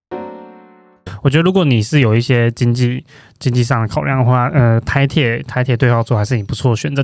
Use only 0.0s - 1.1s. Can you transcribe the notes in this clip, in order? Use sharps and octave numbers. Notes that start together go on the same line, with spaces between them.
F#3 A3 A#3 C4 D4 F#4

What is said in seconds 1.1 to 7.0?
我觉得如果你是有一些经济经济上的考量的话，呃，台铁台铁对号座还是你不错的选择。